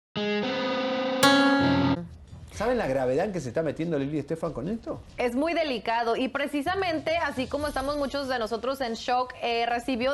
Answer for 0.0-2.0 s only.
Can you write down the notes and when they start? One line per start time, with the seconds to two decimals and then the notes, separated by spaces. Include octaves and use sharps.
0.17 G#3
0.43 B3 C4
1.23 C#4
1.60 F#2 C3 F3